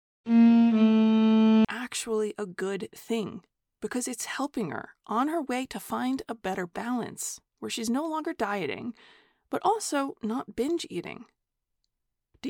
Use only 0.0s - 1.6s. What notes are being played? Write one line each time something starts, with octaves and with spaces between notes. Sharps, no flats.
A#3
A3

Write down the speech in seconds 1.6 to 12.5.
actually a good thing because it's helping her on her way to find a better balance where she's no longer dieting, but also not binge eating. Do